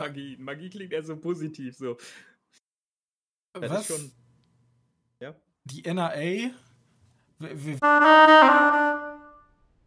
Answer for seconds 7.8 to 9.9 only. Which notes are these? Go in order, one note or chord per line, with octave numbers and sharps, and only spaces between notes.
D4
D4
D#4
D#4
C4
D4
D4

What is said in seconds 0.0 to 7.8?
Magie. Magie klingt eher so positiv so. Das was? Schon, ja. Die NRA. Wer,